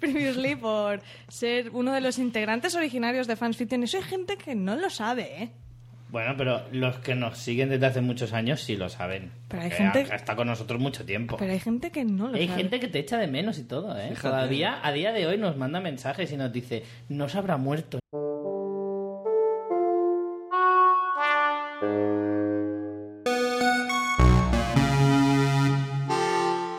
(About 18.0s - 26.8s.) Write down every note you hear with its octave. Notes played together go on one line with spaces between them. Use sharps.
D3
G3
A4
F4
F#4
D4
G#2
B3
F#5
C#6
B1
A#2
C#3
F3 G4 A4